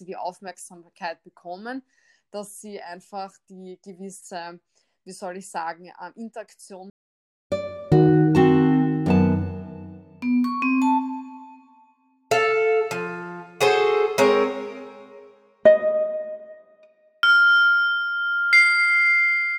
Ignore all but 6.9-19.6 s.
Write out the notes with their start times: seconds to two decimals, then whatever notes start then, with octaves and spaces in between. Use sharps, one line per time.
7.52 D5
7.92 D#3 F#4
8.35 C4 F#4 A5
9.06 F#2 B3 A5
10.22 B3
10.44 C#6
10.62 C4
10.82 A5
12.31 A4 F5
12.91 F3
13.61 F#4 G#4 A4 C5
14.18 G#3 C4 A#4 C#5
15.65 D#5
17.23 F6
18.53 C7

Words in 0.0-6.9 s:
die Aufmerksamkeit bekommen, dass sie einfach die gewisse, wie soll ich sagen, ähm, Interaktion